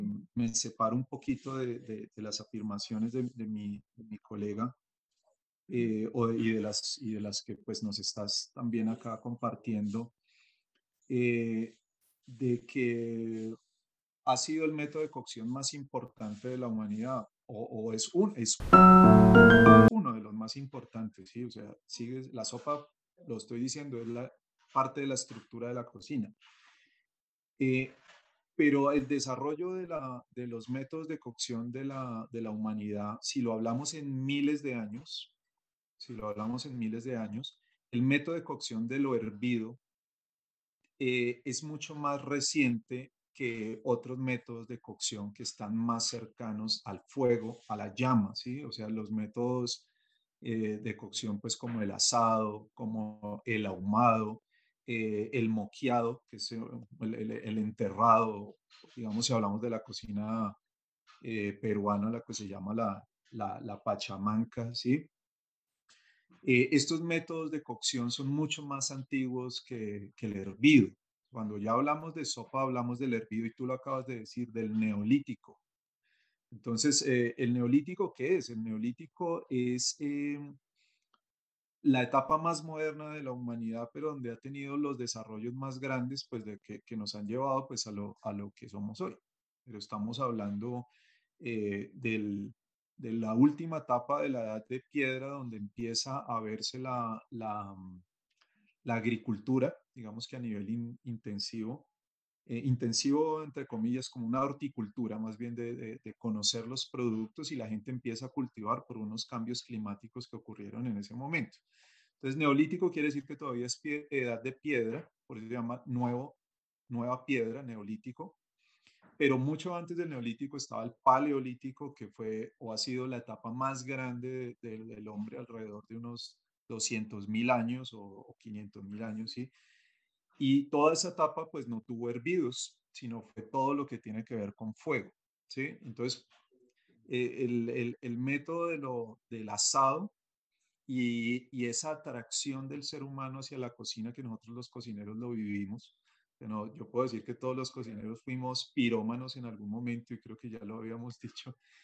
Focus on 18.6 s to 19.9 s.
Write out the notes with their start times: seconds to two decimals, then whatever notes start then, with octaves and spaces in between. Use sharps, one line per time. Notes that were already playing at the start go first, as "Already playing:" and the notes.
18.73 F#3 E6
19.04 A2
19.35 A#3 F6
19.50 G6
19.66 A2 D6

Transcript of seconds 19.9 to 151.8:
uno de los más importantes, ¿sí? O sea, sigue, la sopa, lo estoy diciendo, es la parte de la estructura de la cocina. Eh, pero el desarrollo de, la, de los métodos de cocción de la, de la humanidad, si lo hablamos en miles de años, si lo hablamos en miles de años, el método de cocción de lo hervido eh, es mucho más reciente que otros métodos de cocción que están más cercanos al fuego, a la llama, ¿sí? O sea, los métodos eh, de cocción, pues como el asado, como el ahumado, eh, el moqueado, que es el, enterrado, digamos, si hablamos de la cocina peruana, la que se llama la, la, la pachamanca, ¿sí? estos métodos de cocción son mucho más antiguos que, que, el hervido. Cuando ya hablamos de sopa, hablamos del hervido y tú lo acabas de decir, del neolítico. Entonces, eh, ¿el neolítico qué es? El neolítico es em, la etapa más moderna de la humanidad, pero donde ha tenido los desarrollos más grandes, pues, de que, que nos han llevado, pues, a lo, a lo que somos hoy. Pero estamos hablando eh, del, de la última etapa de la edad de piedra, donde empieza a verse la, la, la agricultura, digamos que a nivel intensivo, eh, intensivo, entre comillas, como una horticultura, más bien de, conocer los productos y la gente empieza a cultivar por unos cambios climáticos que ocurrieron en ese momento. Entonces, neolítico quiere decir que todavía es edad de piedra, por eso se llama nuevo, nueva piedra, neolítico. Pero mucho antes del neolítico estaba el paleolítico, que fue o ha sido la etapa más grande del hombre, alrededor de unos 200 mil años o, o 500 mil años, ¿sí? Y toda esa etapa pues no tuvo hervidos, sino fue todo lo que tiene que ver con fuego, ¿sí? Entonces, eh, el, el, el, método de lo, del asado y, y, esa atracción del ser humano hacia la cocina que nosotros los cocineros lo vivimos. Bueno, yo puedo decir que todos los cocineros fuimos pirómanos en algún momento y creo que ya lo habíamos dicho.